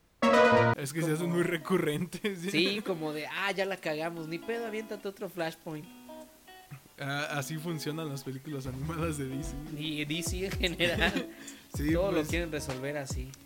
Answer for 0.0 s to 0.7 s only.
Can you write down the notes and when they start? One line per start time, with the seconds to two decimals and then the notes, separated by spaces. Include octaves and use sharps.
0.22 A#3 C#5 E5
0.33 B4 D#5
0.37 A#3
0.44 B4
0.52 A#2 A#4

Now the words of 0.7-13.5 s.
Es que como- se hacen muy recurrentes. Sí, como de, ah, ya la cagamos, ni pedo, aviéntate otro Flashpoint. Ah, así funcionan las películas animadas de DC. Y DC en general, Sí, todo pues, lo quieren resolver así.